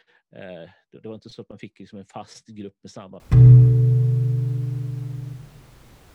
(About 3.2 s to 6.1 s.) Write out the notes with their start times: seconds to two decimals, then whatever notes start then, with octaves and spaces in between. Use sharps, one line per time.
3.31 B2 D3